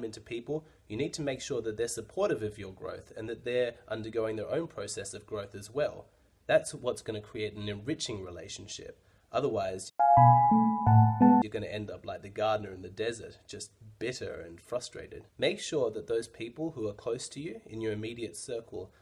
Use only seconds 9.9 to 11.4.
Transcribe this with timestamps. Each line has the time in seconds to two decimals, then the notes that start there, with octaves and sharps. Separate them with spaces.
9.99 F5 G#5
10.17 B2 G#5 B5
10.51 A3
10.86 A2 F#5 A5
11.21 G#3 B3 F#5 A5